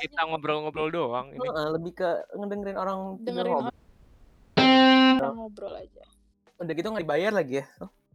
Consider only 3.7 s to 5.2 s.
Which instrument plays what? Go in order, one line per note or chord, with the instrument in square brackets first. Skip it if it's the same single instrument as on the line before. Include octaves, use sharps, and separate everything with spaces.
[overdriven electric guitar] C4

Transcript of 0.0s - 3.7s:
kita ngobrol-ngobrol doang ini Heeh, lebih ke ngedengerin orang dengerin ngobrol.